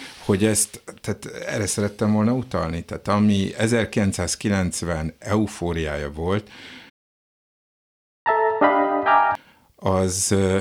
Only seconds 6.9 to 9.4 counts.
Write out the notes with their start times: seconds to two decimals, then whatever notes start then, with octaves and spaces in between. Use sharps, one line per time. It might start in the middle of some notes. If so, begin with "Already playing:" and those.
8.26 A4 E5 A5 A#5
8.61 D4 G4 D#5 F5 G5 B5
9.06 E5 G5 G#5 A#5 D6 F6